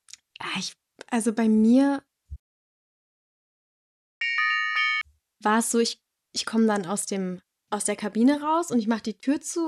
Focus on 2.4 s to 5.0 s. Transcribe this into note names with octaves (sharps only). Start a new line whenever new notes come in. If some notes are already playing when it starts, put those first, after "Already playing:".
A#6 C#7 D7 F7
D#6 A6 A#6 D7
F7
D#6 A6 C#7 D7 F7 G7